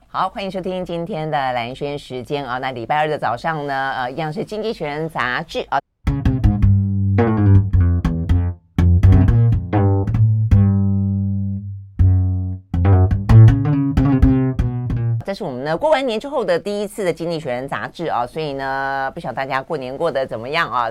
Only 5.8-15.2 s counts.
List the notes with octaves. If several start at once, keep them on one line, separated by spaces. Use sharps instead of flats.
C#3
C3
G#2
G2
A#2
A2
G#2
G2
F#2
F#2
F2
E2
F2
F2
F#2
C3
B2
A#2
F2
G#2
G2
G#2
A2
G2
F#2
F2
G2
F#2
G2
A2
C#3
D3
C#3
C3
C#3
C3
C3
B2
B2
A#2